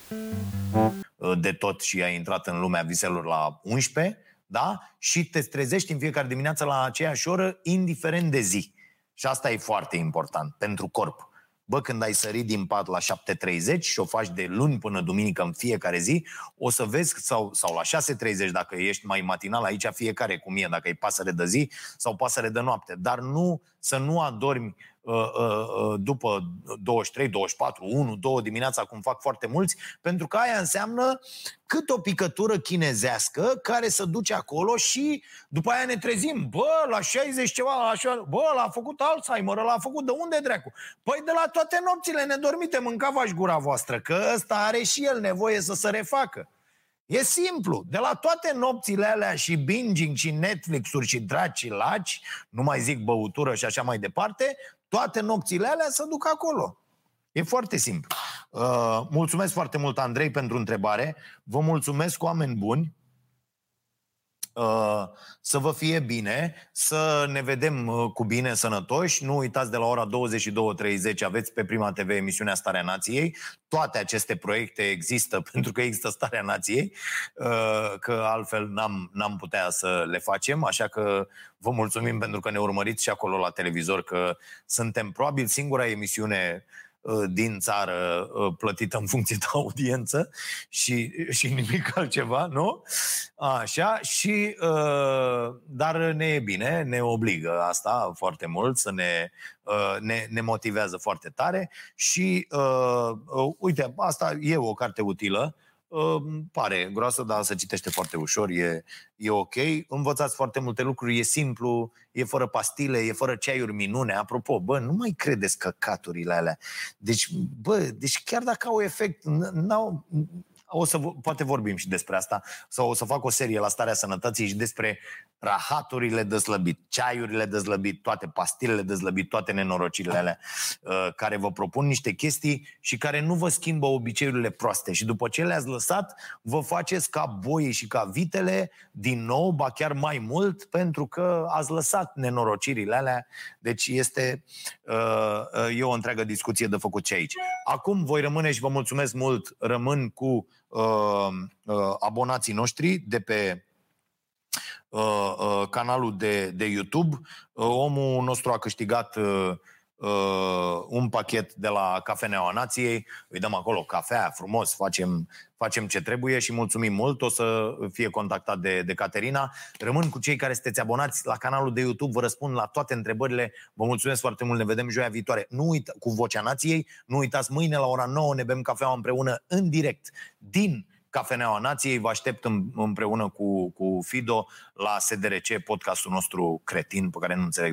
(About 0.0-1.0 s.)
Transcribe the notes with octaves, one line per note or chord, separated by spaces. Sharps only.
A3
G2
G2
A2 G3